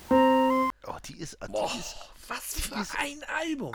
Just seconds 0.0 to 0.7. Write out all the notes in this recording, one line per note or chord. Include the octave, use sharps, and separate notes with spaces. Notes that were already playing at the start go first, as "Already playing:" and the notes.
C4 A#5
C6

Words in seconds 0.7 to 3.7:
Oh, die ist, die Boah, ist was für ein Album.